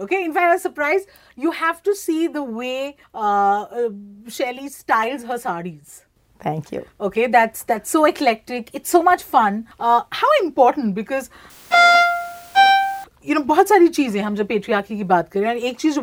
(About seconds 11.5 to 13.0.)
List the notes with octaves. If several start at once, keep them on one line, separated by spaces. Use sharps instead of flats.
F5
G5